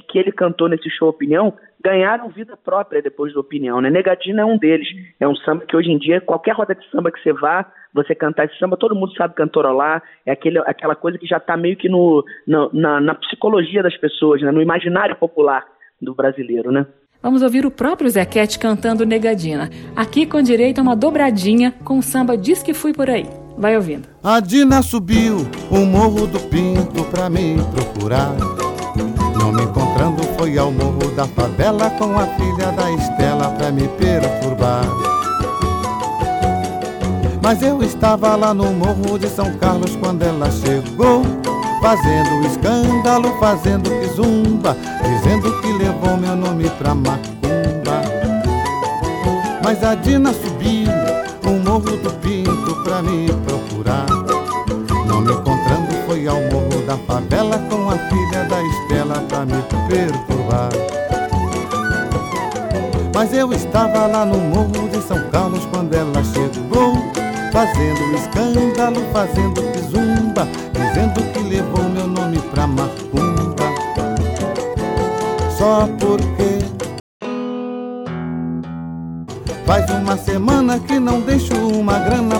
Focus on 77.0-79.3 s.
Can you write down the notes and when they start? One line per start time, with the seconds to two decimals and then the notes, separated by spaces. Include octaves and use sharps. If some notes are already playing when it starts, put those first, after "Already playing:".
77.22 G#3 B3
78.06 E2 B2
78.63 E2